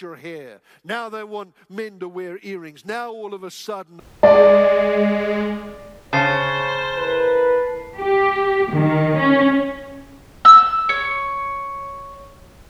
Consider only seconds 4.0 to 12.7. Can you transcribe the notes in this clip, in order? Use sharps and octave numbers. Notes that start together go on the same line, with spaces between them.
G#3 D5
C#3 C5 C#5 A5 A6 C7
E4 A#4 B4
G4
D#3
C#4
E6
C#5